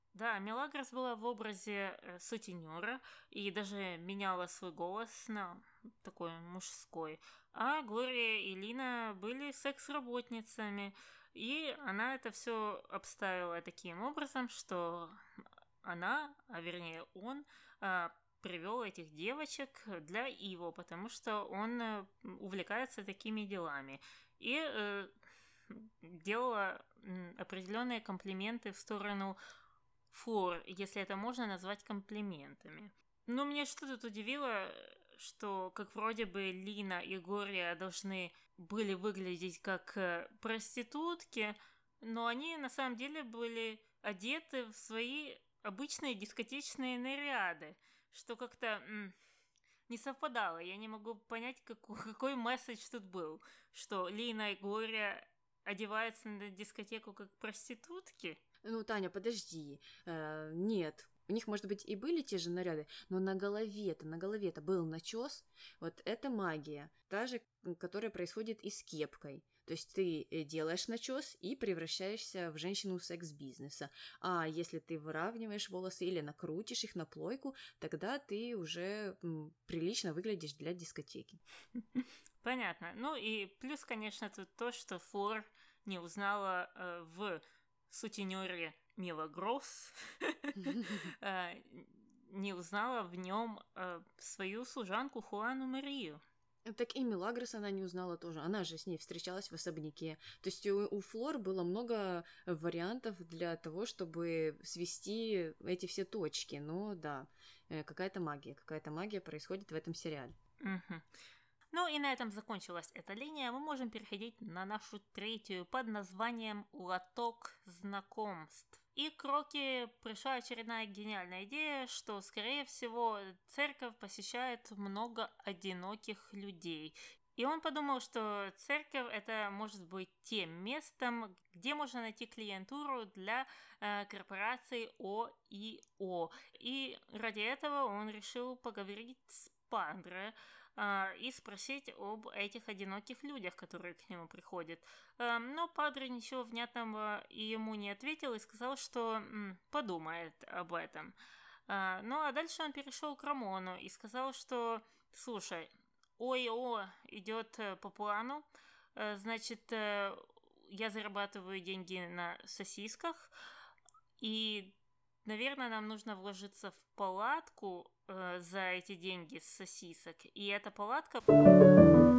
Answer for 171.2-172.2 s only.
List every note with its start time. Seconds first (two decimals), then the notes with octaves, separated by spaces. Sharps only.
171.28 D3 E5
171.40 E5
171.45 F#3 D5
171.61 D3 C#5
171.77 E2 D5
171.94 B3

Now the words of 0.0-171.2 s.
Да, Мелагрос была в образе э, сутенера и даже меняла свой голос на такой мужской. А Глория и Лина были секс-работницами, и она это все обставила таким образом, что она, а вернее он, привел этих девочек для Иво, потому что он э, увлекается такими делами. И э, делала определенные комплименты в сторону Флор, если это можно назвать комплиментами. Но мне что тут удивило, что как вроде бы Лина и Гория должны были выглядеть как э, проститутки, но они на самом деле были одеты в свои обычные дискотечные наряды, что как-то не совпадало. Я не могу понять, какой, какой месседж тут был, что Лина и Гория одеваются на дискотеку как проститутки. Ну, Таня, подожди. Э, нет, у них, может быть, и были те же наряды, но на голове-то, на голове-то был начес. Вот это магия, та же, которая происходит и с кепкой. То есть ты э, делаешь начес и превращаешься в женщину секс-бизнеса. А если ты выравниваешь волосы или накрутишь их на плойку, тогда ты уже прилично выглядишь для дискотеки. Понятно. Ну и плюс, конечно, тут то, что Флор не узнала э, в сутенере Мила Гросс, э, не узнала в нем э, свою служанку Хуану Марию. Так и Мелагрос она не узнала тоже. Она же с ней встречалась в особняке. То есть у, у Флор было много вариантов для того, чтобы свести эти все точки. Но да, э, какая-то магия. Какая-то магия происходит в этом сериале. Мгм. Ну и на этом закончилась эта линия. Мы можем переходить на нашу третью под названием «Лоток знакомств». И к Роки пришла очередная гениальная идея, что, скорее всего, церковь посещает много одиноких людей. И он подумал, что церковь это может быть тем местом, где можно найти клиентуру для э, корпорации ОИО. И ради этого он решил поговорить с Падре а, и спросить об этих одиноких людях, которые к нему приходят. А, но Падре ничего внятного ему не ответил и сказал, что подумает об этом. А, ну а дальше он перешел к Рамону и сказал, что слушай, ОИО идет э, по плану, э, значит, э, я зарабатываю деньги на сосисках, и, наверное, нам нужно вложиться в палатку э, за эти деньги с сосисок, и эта палатка